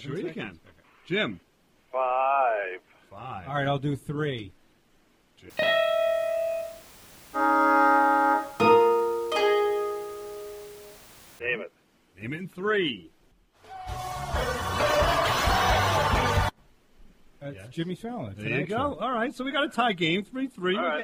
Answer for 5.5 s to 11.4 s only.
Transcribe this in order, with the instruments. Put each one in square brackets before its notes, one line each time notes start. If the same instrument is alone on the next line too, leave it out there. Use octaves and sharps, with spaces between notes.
[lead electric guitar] D#5 E5
[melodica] C#4 D#4 G#4
[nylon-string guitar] F4 A#4 [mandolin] D#6
[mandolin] G#4 D#5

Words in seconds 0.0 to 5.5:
Sure you seconds? can. Jim. Five. Five. All right, I'll do three. Jim.